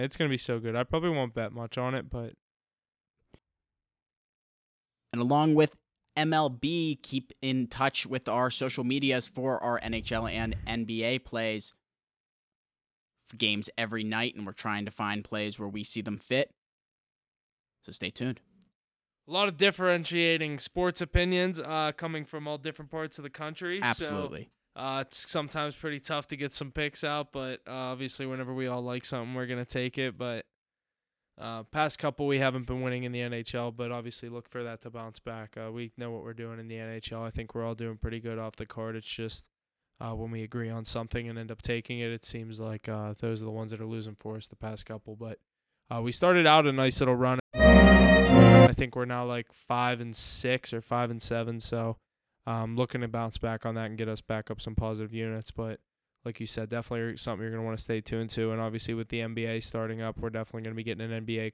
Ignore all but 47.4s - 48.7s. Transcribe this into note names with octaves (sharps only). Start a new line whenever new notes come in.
C2 C3 F#3 A#3 D#5
A#2 F#3 C4 F5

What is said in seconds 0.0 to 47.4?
It's gonna be so good. I probably won't bet much on it, but And along with MLB, keep in touch with our social medias for our NHL and NBA plays. Games every night, and we're trying to find plays where we see them fit. So stay tuned. A lot of differentiating sports opinions uh, coming from all different parts of the country. Absolutely. So, uh, it's sometimes pretty tough to get some picks out, but uh, obviously, whenever we all like something, we're gonna take it. But uh, past couple, we haven't been winning in the NHL, but obviously, look for that to bounce back. Uh, we know what we're doing in the NHL. I think we're all doing pretty good off the card. It's just uh, when we agree on something and end up taking it, it seems like uh, those are the ones that are losing for us the past couple. But uh, we started out a nice little run.